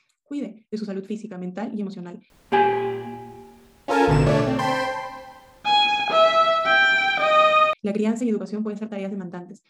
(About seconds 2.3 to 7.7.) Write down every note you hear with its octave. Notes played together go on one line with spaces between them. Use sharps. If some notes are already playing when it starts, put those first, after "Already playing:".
A#2 G4 G5 G#5
C#4 F4 A4 A#4 G#5 A5
A1 B2 D3 E7
A3 D4 C#5 D5
C4
C5 G5 A5 B5 C6
G#5
E5
G5
D#5